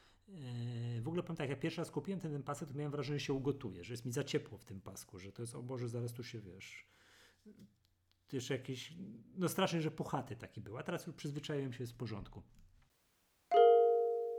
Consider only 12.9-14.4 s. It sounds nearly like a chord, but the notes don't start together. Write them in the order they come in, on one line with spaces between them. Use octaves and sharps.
F5 G#4 A#4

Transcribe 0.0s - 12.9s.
Yy, W ogóle powiem tak, jak pierwszy raz kupiłem ten, ten pasek, to miałem wrażenie, że się ugotuje, że jest mi za ciepło w tym pasku, że to jest, o Boże, zaraz tu się, wiesz, też jakiś, no strasznie, że puchaty taki był, a teraz już przyzwyczaiłem się, jest w porządku.